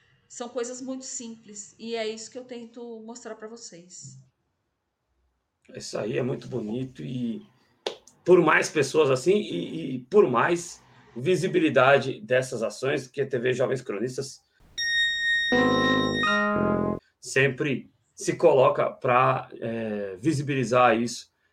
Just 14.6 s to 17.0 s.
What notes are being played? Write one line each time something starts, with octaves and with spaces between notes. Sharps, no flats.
A#6
G#1 B3 C4
G#3 D#6 F6
F1